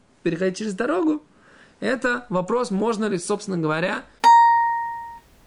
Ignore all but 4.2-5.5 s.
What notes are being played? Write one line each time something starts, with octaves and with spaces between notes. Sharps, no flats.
A#5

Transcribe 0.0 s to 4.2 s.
переходить через дорогу, это вопрос, можно ли, собственно говоря,